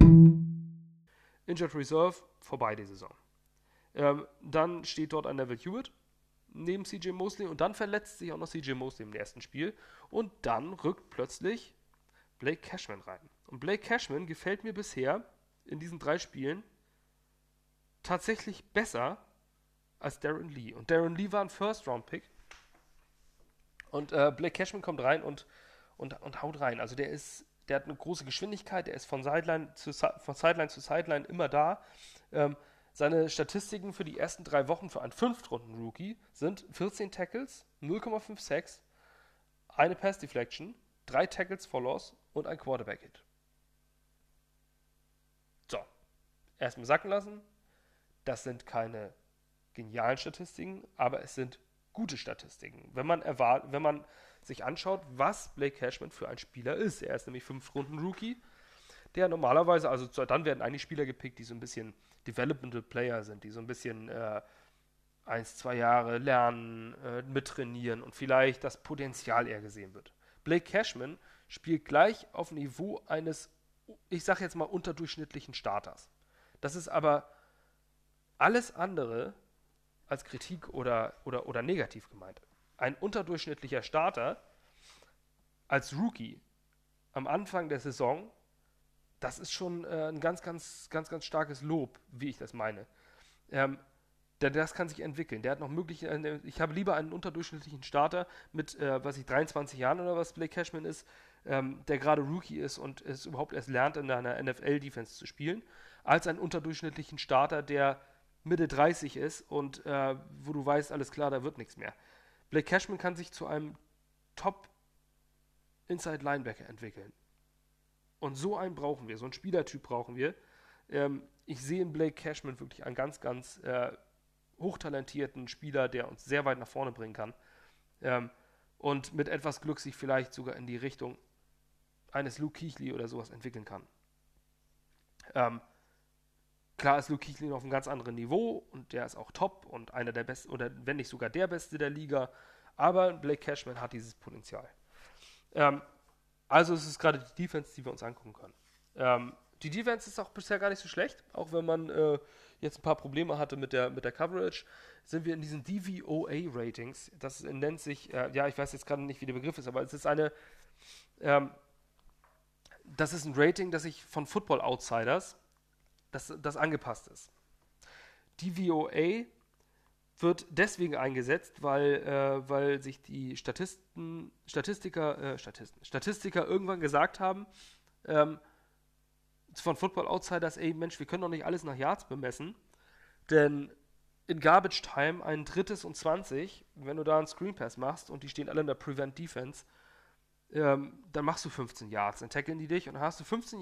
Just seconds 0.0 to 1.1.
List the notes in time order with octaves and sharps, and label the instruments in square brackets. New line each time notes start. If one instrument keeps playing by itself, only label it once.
[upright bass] E3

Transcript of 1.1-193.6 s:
Injured Reserve vorbei die Saison. Ähm, dann steht dort ein Neville Hewitt neben CJ Mosley und dann verletzt sich auch noch CJ Mosley im ersten Spiel und dann rückt plötzlich Blake Cashman rein. Und Blake Cashman gefällt mir bisher in diesen drei Spielen tatsächlich besser als Darren Lee. Und Darren Lee war ein First-Round-Pick. Und äh, Blake Cashman kommt rein und, und, und haut rein. Also der ist, der hat eine große Geschwindigkeit, der ist von Sideline zu, von Sideline zu Sideline immer da. Ähm, seine Statistiken für die ersten drei Wochen für einen Fünftrunden-Rookie sind 14 Tackles, 0,5 Sacks, eine Pass-Deflection, drei Tackles for Loss und ein Quarterback-Hit. So, erstmal sacken lassen, das sind keine genialen Statistiken, aber es sind gute Statistiken. Wenn man erwartet, wenn man sich anschaut, was Blake Cashman für ein Spieler ist. Er ist nämlich fünf Runden Rookie, der normalerweise, also dann werden eigentlich Spieler gepickt, die so ein bisschen Developmental Player sind, die so ein bisschen äh, eins, zwei Jahre lernen, äh, mittrainieren und vielleicht das Potenzial eher gesehen wird. Blake Cashman spielt gleich auf Niveau eines, ich sage jetzt mal, unterdurchschnittlichen Starters. Das ist aber alles andere als Kritik oder, oder, oder negativ gemeint. Ein unterdurchschnittlicher Starter als Rookie am Anfang der Saison, das ist schon äh, ein ganz, ganz, ganz, ganz starkes Lob, wie ich das meine. Ähm, denn das kann sich entwickeln. Der hat noch möglich, ich habe lieber einen unterdurchschnittlichen Starter mit, äh, was ich, 23 Jahren oder was Blake Cashman ist, ähm, der gerade Rookie ist und es überhaupt erst lernt, in einer NFL-Defense zu spielen, als einen unterdurchschnittlichen Starter, der Mitte 30 ist und äh, wo du weißt, alles klar, da wird nichts mehr. Blake Cashman kann sich zu einem Top Inside Linebacker entwickeln. Und so einen brauchen wir, so einen Spielertyp brauchen wir. Ähm, ich sehe in Blake Cashman wirklich einen ganz, ganz äh, hochtalentierten Spieler, der uns sehr weit nach vorne bringen kann. Ähm, und mit etwas Glück sich vielleicht sogar in die Richtung eines Luke Keighley oder sowas entwickeln kann. Ähm, klar ist Luke Keighley auf einem ganz anderen Niveau und der ist auch top und einer der besten, oder wenn nicht sogar der beste der Liga, aber Blake Cashman hat dieses Potenzial. Ähm, also es ist gerade die Defense, die wir uns angucken können. Ähm, die Defense ist auch bisher gar nicht so schlecht, auch wenn man äh, jetzt ein paar Probleme hatte mit der, mit der Coverage, sind wir in diesen DVOA-Ratings. Das nennt sich, äh, ja, ich weiß jetzt gerade nicht, wie der Begriff ist, aber es ist eine, ähm, das ist ein Rating, das sich von Football Outsiders, das, das angepasst ist. DVOA wird deswegen eingesetzt, weil, äh, weil sich die Statisten, Statistiker, äh, Statisten, Statistiker irgendwann gesagt haben, ähm, von Football Outsiders, ey Mensch, wir können doch nicht alles nach Yards bemessen, denn in Garbage Time ein drittes und 20, wenn du da einen Screen Pass machst und die stehen alle in der Prevent Defense, ähm, dann machst du 15 Yards, dann tackeln die dich und dann hast du 15